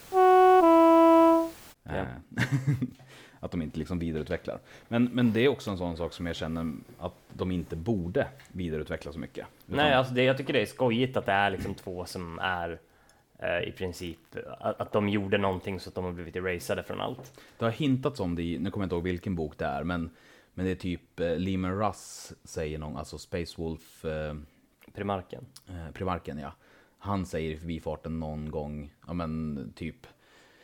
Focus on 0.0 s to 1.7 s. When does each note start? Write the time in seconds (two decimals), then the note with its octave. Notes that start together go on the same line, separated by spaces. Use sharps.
0.15 F#4
0.62 E4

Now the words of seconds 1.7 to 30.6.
Eh, att de inte liksom vidareutvecklar. Men, men det är också en sån sak som jag känner att de inte borde vidareutveckla så mycket. Utan- Nej, alltså det, jag tycker det är skojigt att det är liksom två som är eh, i princip att, att de gjorde någonting så att de har blivit erasade från allt. Det har hintats om det i, nu kommer jag inte ihåg vilken bok det är, men, men det är typ eh, Lehman Russ säger någon, alltså Space Wolf eh, Primarken. eh, Primarken ja. Han säger i förbifarten någon gång, ja men typ